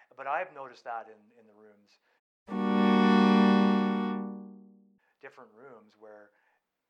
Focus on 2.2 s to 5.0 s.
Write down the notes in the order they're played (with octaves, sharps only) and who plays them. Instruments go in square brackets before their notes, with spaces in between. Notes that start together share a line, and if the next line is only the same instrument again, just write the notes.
[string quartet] G3 A#3 D4 F#4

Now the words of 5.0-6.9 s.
different rooms where,